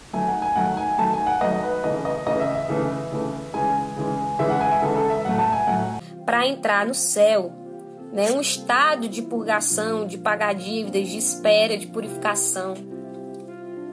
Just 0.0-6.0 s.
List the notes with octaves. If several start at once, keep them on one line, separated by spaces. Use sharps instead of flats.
D#3 F#3 A3 G#5
F#5
G#5
D#3 F#3 A3 F#5
G#5
D#3 F#3 A3 A5
G#5
F#5
D#3 F#3 A3 D#5
B4
C#3 E3 A3 D#5
D#5
C#3 E3 A3 D#5
E5
E5
C#3 E3 A3
C#3 E3 A3
C#3 E3 G#3 G#5
C#3 E3 G#3
C#3 E3 G#3 E5
F#5
G#5
E5
C#3 E3 G#3 A4
A4
E5
A2 F#3 A3 F#5
A5
G#5
A2 F#3 A3 F#5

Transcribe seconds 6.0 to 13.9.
para entrar no céu. Né? Um estado de purgação, de pagar dívidas, de espera, de purificação